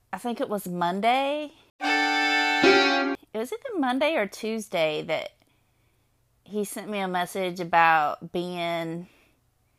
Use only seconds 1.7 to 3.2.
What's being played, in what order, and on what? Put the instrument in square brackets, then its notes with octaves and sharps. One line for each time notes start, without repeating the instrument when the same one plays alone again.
[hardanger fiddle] D4 A4 [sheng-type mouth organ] F#5 G5
[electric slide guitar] C#4 [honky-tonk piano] F4 G4 D7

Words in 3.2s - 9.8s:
it was Monday or Tuesday that he sent me a message about being